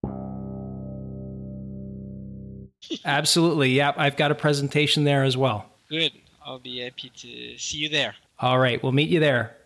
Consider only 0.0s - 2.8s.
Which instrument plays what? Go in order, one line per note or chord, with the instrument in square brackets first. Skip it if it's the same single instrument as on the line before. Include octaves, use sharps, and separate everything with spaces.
[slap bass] C2 G2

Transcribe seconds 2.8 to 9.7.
Absolutely. Yeah, I've got a presentation there as well. Good. I'll be happy to see you there. All right, we'll meet you there.